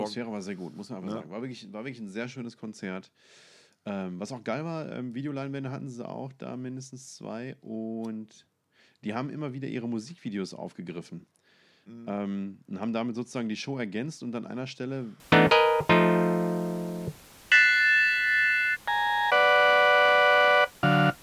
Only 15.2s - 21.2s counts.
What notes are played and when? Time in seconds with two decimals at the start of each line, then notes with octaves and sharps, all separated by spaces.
15.32 E3 A3 B3 D4 D#4
15.51 A#4 B4 D#5 G#5
15.89 F3 A3 D#4 F4
17.52 F#6 A6 B6 C7 E7 F#7
18.88 G#5 A#5
19.32 B4 D5 F#5
20.83 D3 F#3 F5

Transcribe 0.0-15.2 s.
Atmosphäre war sehr gut, muss man aber ja. sagen. War wirklich, war wirklich ein sehr schönes Konzert. Ähm, was auch geil war, ähm, Videoleinwände hatten sie auch da mindestens zwei und die haben immer wieder ihre Musikvideos aufgegriffen. Mhm. Ähm, und haben damit sozusagen die Show ergänzt und an einer Stelle,